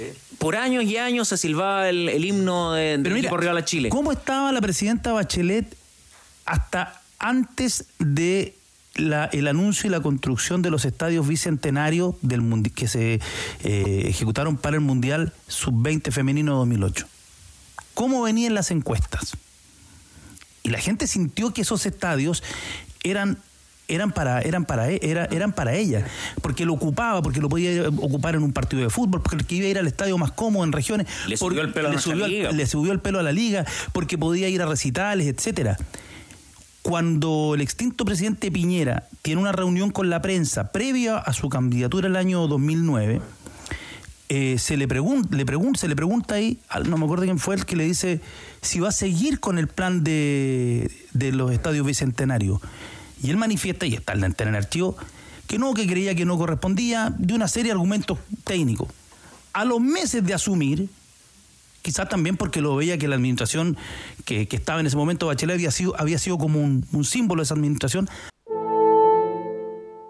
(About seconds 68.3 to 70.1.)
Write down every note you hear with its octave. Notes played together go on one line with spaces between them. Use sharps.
A2 E3 A4
A2 F3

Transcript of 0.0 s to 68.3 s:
Por años y años se silbaba el, el himno de, del Pero mira, equipo rival a Chile. ¿Cómo estaba la presidenta Bachelet hasta antes de la- el anuncio y la construcción de los estadios bicentenarios del mundi- que se eh, ejecutaron para el Mundial Sub-20 Femenino 2008? ¿Cómo venían las encuestas? Y la gente sintió que esos estadios eran eran para eran para e- era, eran para ella porque lo ocupaba porque lo podía ocupar en un partido de fútbol porque iba a ir al estadio más cómodo en regiones Le subió el pelo a subió, liga. le subió el pelo a la liga porque podía ir a recitales etcétera cuando el extinto presidente Piñera tiene una reunión con la prensa previa a su candidatura el año 2009 eh, se le pregunta, le pregunta, se le pregunta ahí, no me acuerdo quién fue el que le dice si va a seguir con el plan de, de los estadios bicentenarios. Y él manifiesta, y está en el archivo, que no, que creía que no correspondía, de una serie de argumentos técnicos. A los meses de asumir, quizás también porque lo veía que la administración que, que estaba en ese momento, Bachelet, había sido, había sido como un, un símbolo de esa administración,